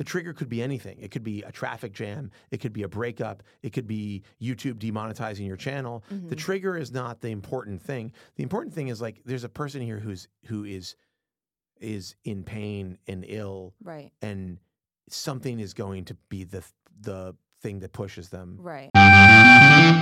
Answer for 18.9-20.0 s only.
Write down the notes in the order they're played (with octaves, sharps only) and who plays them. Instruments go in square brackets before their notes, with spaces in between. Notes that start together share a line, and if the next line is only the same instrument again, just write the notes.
[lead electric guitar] G2 [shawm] G5
[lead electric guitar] G2
A2
B2
C#3
D3
E3